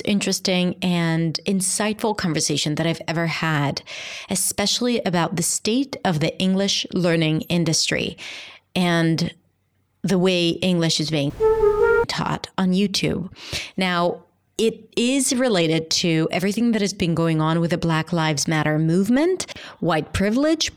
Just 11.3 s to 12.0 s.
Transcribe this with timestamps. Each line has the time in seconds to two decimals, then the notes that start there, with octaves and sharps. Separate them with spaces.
11.40 A4
11.60 G#4
11.79 A#4